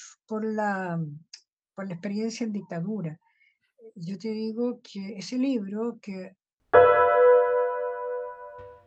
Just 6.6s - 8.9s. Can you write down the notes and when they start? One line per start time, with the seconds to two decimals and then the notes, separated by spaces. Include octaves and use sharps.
6.74 B4 D5 F5 E6 G#6